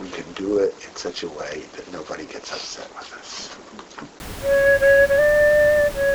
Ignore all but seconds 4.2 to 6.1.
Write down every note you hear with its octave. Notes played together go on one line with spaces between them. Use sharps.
C#5
C#5
C#5
D5
C#5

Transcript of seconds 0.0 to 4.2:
we can do it in such a way that nobody gets upset with us.